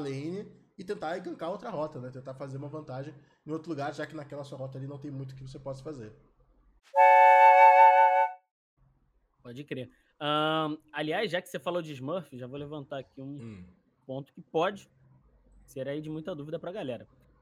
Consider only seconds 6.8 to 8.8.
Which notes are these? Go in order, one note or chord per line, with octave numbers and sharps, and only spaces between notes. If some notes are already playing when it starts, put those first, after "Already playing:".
C#5 F#5 A5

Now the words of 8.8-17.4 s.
Pode crer. Um, aliás, já que você falou de Smurf, já vou levantar aqui um hum. ponto que pode ser aí de muita dúvida pra galera.